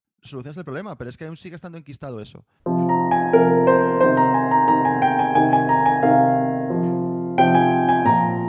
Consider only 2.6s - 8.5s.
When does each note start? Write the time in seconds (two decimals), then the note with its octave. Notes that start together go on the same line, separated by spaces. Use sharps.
2.66 C3 F3
2.89 A#5
3.11 G#5
3.33 C3 F3 A#4
3.67 C5
4.00 C3 D#3 C5
4.17 A#5
4.34 G#5
4.51 A#5
4.68 C3 D#3 A#5
4.85 G#5
5.02 G5
5.19 G#5
5.35 C3 D#3 G#5
5.53 G#5
5.69 A#5
5.86 G#5
6.03 C3 D#3 F5
6.70 C3 F3
7.38 C3 F3 G5
7.55 G#5
7.89 G#5
8.05 A#2 F3 A#5